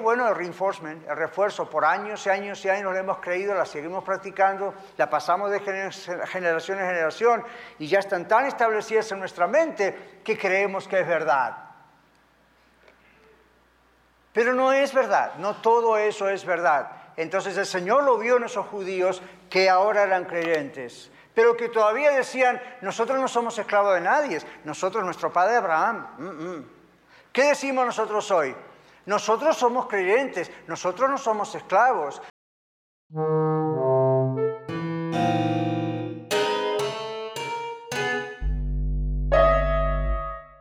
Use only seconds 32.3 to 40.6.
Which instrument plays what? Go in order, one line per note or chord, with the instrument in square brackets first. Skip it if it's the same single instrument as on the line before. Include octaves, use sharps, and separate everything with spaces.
[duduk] D#3
C3
A4
[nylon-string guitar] E3
[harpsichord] A#2 D#3 F3
[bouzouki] G#3 C4 D#4 B4
A3
A#4
B3 G#4
[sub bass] G1
[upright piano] C#5 D#5 E5